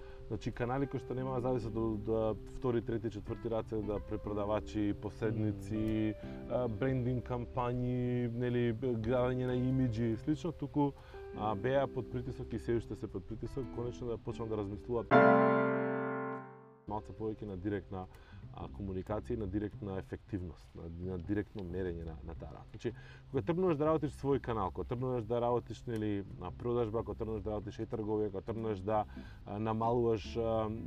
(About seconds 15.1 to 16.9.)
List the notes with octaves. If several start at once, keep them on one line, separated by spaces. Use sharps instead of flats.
C3 G3 A3 F5 C6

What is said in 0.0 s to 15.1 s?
Значи канали кои што нема да зависат од од втори, трети, четврти раце да препродавачи, посредници, брендинг кампањи, нели градење на имиџи и слично, туку а, беа под притисок и се уште се под притисок, конечно да почнат да размислуваат